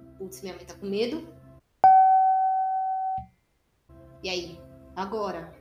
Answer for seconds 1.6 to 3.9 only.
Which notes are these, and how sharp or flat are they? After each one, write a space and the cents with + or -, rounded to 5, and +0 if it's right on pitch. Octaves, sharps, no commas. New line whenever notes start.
F#5 +45